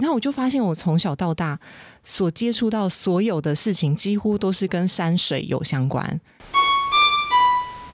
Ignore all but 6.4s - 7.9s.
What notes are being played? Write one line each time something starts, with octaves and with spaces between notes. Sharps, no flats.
C#6
D6
B5